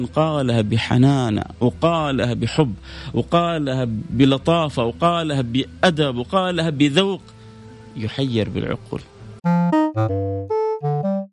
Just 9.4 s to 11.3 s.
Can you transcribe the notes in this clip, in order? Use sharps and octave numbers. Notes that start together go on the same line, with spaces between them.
F3
D#4
A2
G2
A4
D3
G3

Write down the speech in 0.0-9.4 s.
قالها بحنانة وقالها بحب وقالها بلطافة وقالها بأدب وقالها بذوق. يحير بالعقول.